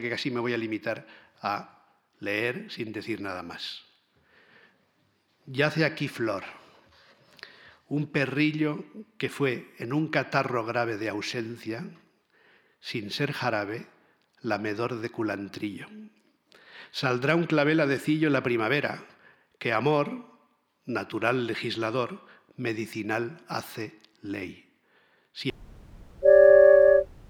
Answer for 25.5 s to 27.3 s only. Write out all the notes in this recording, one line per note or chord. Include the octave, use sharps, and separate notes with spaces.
G4 C#5 D5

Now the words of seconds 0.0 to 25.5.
que casi me voy a limitar a leer sin decir nada más. Yace aquí flor, un perrillo que fue en un catarro grave de ausencia, sin ser jarabe, lamedor de culantrillo Saldrá un clavel a decillo en la primavera, que amor, natural legislador, medicinal hace ley. Si